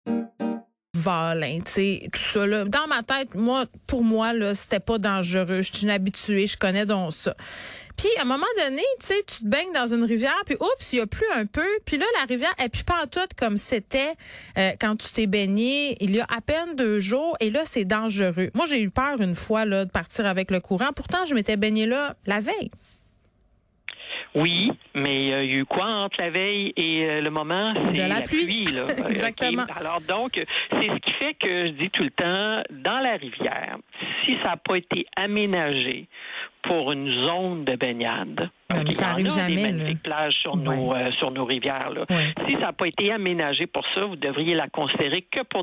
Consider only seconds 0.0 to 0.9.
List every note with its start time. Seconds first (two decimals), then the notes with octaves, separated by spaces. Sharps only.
0.06 G3 A#3 D#4
0.40 G3 A#3 D#4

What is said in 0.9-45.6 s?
Valin, tu sais, tout ça. Là. Dans ma tête, moi, pour moi, là, c'était pas dangereux. Je suis une habituée, je connais donc ça. Puis à un moment donné, tu sais, tu te baignes dans une rivière, puis oups, il y a plus un peu, puis là la rivière est plus pas toute comme c'était euh, quand tu t'es baigné il y a à peine deux jours, et là c'est dangereux. Moi j'ai eu peur une fois là de partir avec le courant. Pourtant je m'étais baigné là la veille. Oui, mais euh, il y a eu quoi entre la veille et euh, le moment? C'est la, pluie. là. Exactement. Alors donc, c'est ce qui fait que je dis tout le temps, dans la rivière, si ça n'a pas été aménagé pour une zone de baignade. Ça arrive jamais. Des magnifiques plages sur nos euh, sur nos rivières. Là. Si ça n'a pas été aménagé pour ça, vous devriez la considérer que pour